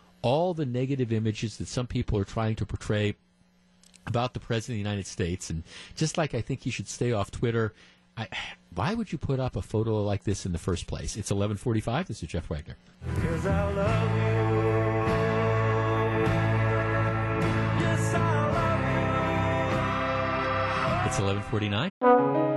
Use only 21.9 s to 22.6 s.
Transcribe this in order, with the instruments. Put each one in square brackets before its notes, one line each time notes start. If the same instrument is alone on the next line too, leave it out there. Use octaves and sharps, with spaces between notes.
[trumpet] B3 [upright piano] C#4
[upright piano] C#3
D#4